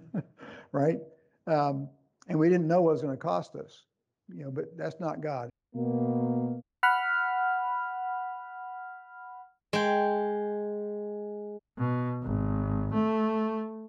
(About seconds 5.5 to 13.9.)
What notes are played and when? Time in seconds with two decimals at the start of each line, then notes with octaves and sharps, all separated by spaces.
5.75 B2 A#3
6.83 F#5 B5 F6
9.73 G#3 G5
11.78 B2
12.23 G#1
12.93 A3